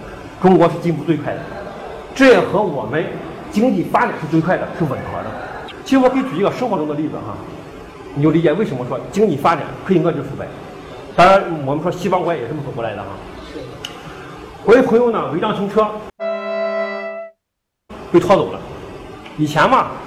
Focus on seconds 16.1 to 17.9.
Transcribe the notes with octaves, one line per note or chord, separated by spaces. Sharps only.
G3 G#3 E5